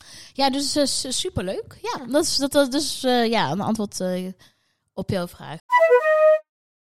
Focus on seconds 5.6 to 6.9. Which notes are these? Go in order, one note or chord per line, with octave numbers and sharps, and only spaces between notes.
B5
E5
B4
D#5